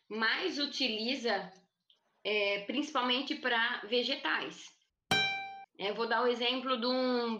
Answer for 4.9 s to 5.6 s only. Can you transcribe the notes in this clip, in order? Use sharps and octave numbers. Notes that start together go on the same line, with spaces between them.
G5